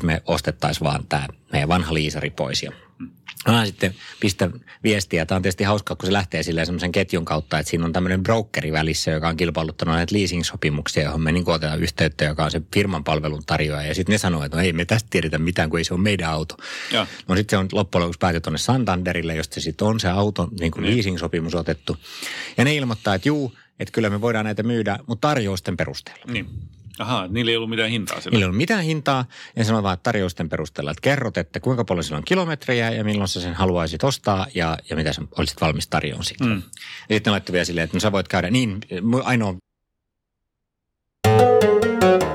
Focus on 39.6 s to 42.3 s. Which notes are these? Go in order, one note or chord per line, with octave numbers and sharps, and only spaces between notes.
A2
B3
G#3
A#3
F#3
D#2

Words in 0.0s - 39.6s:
me ostettaisiin vaan tämä meidän vanha liisari pois ja Mä sitten pistä viestiä. Tämä on tietysti hauskaa, kun se lähtee silleen semmoisen ketjun kautta, että siinä on tämmöinen brokeri välissä, joka on kilpailuttanut näitä leasing-sopimuksia, johon me niin otetaan yhteyttä, joka on se firman palvelun tarjoaja. Ja sitten ne sanoo, että no ei me tästä tiedetä mitään, kun ei se ole meidän auto. Ja. No sitten se on loppujen lopuksi pääty tuonne Santanderille, josta se sitten on se auto, niin kuin Niin. leasing-sopimus otettu. Ja ne ilmoittaa, että juu, että kyllä me voidaan näitä myydä, mutta tarjousten perusteella. Niin. Ahaa, niillä ei ollut mitään hintaa sillä. Niillä ei ole mitään hintaa ja sanoo vaan tarjousten perusteella, että kerrot, että kuinka paljon sillä on kilometrejä ja milloin sä sen haluaisit ostaa ja, ja mitä sä olisit valmis tarjoamaan siitä. Mm. Ja sitten laittoi vielä silleen, että no sä voit käydä, niin ainoa